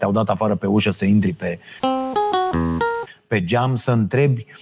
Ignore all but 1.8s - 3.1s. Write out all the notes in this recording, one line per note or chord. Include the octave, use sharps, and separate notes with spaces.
C4
G#4
F#4
E2
A#4